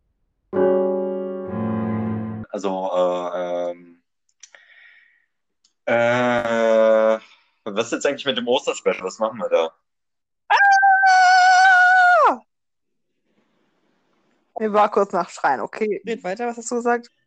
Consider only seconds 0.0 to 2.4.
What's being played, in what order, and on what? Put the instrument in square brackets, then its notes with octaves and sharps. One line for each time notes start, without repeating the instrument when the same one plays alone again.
[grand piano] G3 C#4 [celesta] F#4 G#4 C#5
[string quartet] F#2 A2 F3